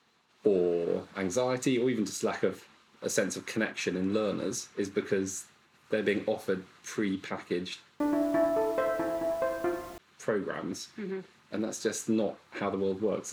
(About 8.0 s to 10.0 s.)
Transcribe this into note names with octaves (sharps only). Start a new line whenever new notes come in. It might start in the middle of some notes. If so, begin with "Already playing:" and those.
Already playing: D4
E4
E4
A4
C5 E5
E4
E4
C5
F4